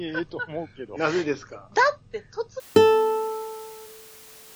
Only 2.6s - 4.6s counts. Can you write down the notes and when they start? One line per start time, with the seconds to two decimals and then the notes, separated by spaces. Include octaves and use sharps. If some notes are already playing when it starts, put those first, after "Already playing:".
2.76 A4